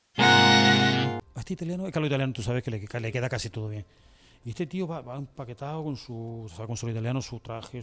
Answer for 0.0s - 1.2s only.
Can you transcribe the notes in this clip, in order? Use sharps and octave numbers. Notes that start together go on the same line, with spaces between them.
G#2 C3 G#3 A#3 F4 F#5 A#6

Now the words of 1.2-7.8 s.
A este italiano, es que a los italianos tú sabes que le, que le queda casi todo bien. Y este tío va, va empaquetado con su, o sea, con su italiano, su traje,